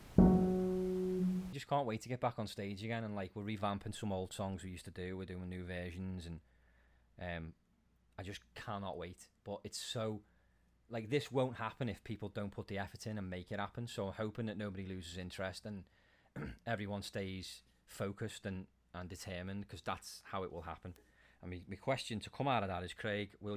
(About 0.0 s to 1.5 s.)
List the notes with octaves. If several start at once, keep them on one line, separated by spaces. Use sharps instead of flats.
F#3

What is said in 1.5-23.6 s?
just can't wait to get back on stage again, and like we're revamping some old songs we used to do. We're doing new versions, and um, I just cannot wait. But it's so like this won't happen if people don't put the effort in and make it happen. So I'm hoping that nobody loses interest and everyone stays focused and and determined because that's how it will happen. And my, my question to come out of that is, Craig, will